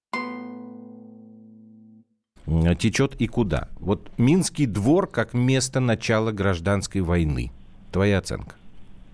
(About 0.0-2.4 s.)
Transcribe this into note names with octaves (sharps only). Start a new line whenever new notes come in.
A2 B3 C6